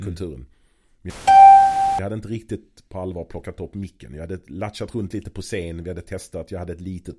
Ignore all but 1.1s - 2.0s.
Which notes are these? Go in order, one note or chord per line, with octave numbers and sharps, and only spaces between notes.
G5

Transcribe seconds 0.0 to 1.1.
Mm. kulturen. Men